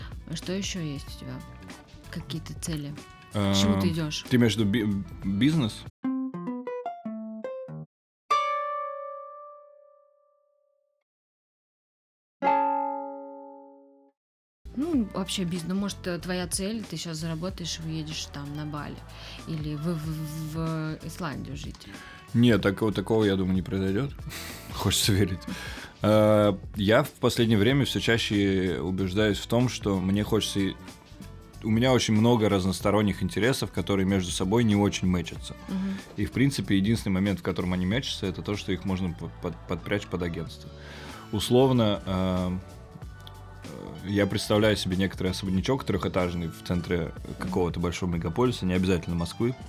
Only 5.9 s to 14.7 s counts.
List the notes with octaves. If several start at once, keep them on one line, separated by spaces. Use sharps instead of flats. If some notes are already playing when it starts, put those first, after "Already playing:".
C4
F3
B3
B4
F5
A3
C5
D#2
C#5 D5 D6
C#4 G#4 A5